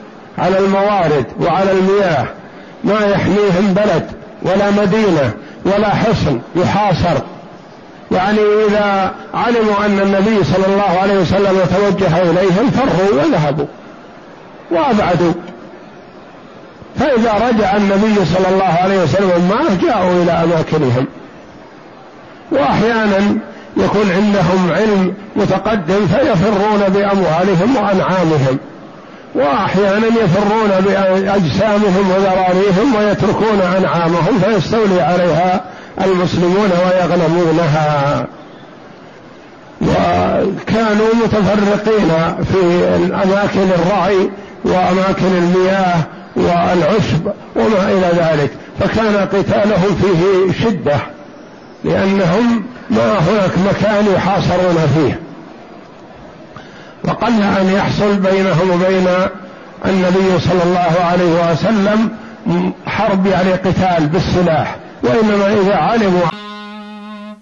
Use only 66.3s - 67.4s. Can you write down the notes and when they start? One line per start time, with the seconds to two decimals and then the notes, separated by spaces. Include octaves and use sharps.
66.33 G#3